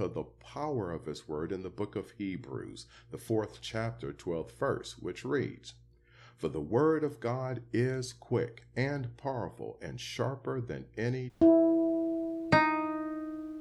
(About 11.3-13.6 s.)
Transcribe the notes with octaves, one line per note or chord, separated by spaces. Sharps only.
E4
D#4